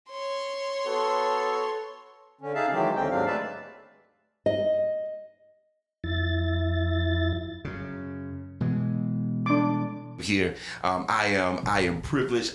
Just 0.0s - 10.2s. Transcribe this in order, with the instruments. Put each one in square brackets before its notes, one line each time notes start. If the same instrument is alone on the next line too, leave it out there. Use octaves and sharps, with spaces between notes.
[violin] C#5 C6
[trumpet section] B3 F#4 A4
[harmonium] D3 C#4
C#3 D#4 G#4 E5 F5 A5
D#3 E3 F#3 G#3 G4
D#2 D3 C4 C#4 G5
D#2 G#2 F#3 C4 D4 F5
G#3 A3 B4 D5 E5 A5
[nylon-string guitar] D#5
[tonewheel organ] F2 E4 A6
[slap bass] F#2 C#3
B2 E3 G#3
[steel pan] D4 D6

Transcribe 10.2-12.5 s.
here. Um, I am I am privileged.